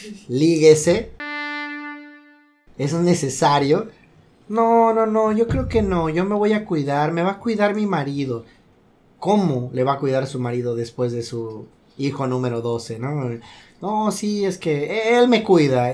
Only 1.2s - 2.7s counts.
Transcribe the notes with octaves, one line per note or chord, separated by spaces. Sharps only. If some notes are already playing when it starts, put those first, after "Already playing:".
Already playing: D4